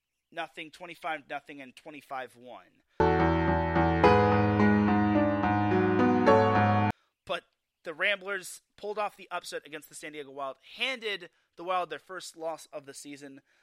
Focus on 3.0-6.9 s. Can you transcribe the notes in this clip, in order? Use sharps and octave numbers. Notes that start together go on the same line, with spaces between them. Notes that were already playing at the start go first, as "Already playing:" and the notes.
Already playing: E2 F#4 A4
E2
E2
E2
G#2 G#4 B4
G#2
G#3
G#2
D4
G#2
F#3
B3
G#2 A4 C#5
G#2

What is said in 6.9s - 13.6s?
But the Ramblers pulled off the upset against the San Diego Wild, handed the Wild their first loss of the season,